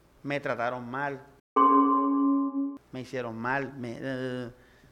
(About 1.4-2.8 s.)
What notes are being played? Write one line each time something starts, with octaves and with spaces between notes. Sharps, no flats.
C#4 G#4 C6